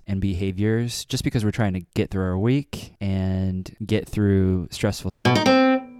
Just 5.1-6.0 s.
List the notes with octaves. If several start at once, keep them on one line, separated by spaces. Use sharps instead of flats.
B2
D#4
C4